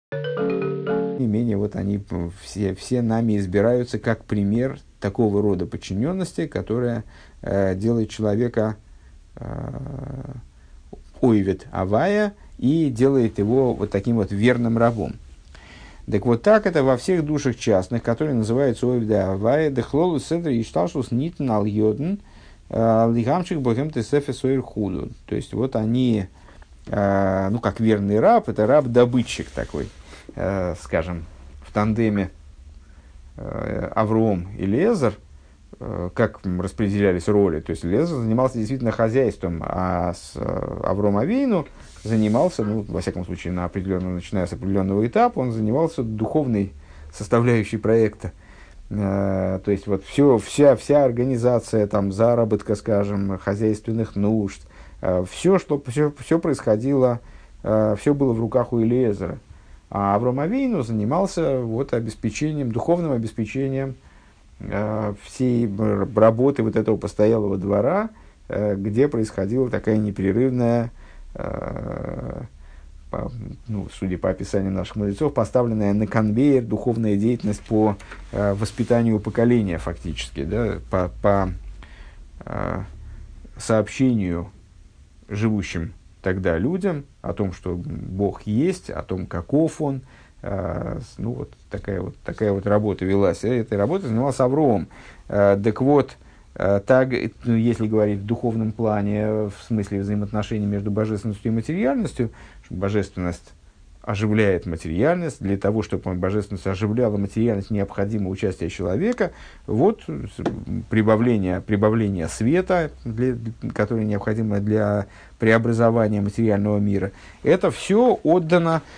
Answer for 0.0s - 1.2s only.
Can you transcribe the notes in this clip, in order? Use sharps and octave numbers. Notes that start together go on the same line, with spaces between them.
D3 C#5
B4
F#3 A3 C#4 A4
G4
D3 G4
F#3 A3 C#4 A4